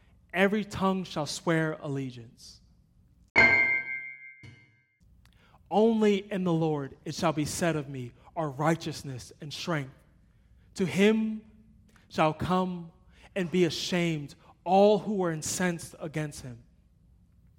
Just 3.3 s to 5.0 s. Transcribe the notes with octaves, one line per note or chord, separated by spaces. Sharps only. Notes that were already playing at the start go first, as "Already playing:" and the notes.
G6 C7 C#7